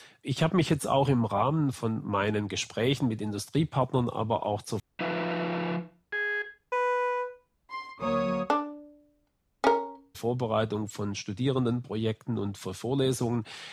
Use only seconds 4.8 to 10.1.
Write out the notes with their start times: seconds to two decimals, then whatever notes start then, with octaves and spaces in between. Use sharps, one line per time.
5.00 F3 D#4 F4 B4 E5
6.12 G#4
6.72 B4
7.70 C6
8.00 D2 F#3 A#3 C#5 D#6
8.50 D4
9.64 C#4 A#4